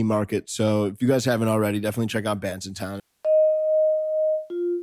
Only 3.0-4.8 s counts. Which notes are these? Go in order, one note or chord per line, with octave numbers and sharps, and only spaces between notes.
D#5
F4